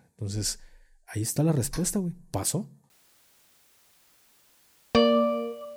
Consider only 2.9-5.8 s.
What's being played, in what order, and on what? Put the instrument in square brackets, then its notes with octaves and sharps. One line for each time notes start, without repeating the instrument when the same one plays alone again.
[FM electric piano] A#3 [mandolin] D5